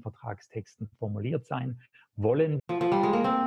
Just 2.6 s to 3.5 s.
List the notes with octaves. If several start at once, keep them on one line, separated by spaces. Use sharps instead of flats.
F3
F3
G3
G#3
A#3
C4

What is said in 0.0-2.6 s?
Vertragstexten formuliert sein? Wollen